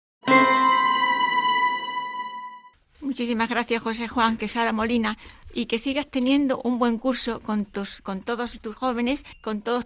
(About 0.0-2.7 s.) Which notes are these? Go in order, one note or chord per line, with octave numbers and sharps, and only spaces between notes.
C4 C5 B5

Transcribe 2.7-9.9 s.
Muchísimas gracias, José Juan Quesada Molina, y que sigas teniendo un buen curso con, tus, con todos tus jóvenes, con todos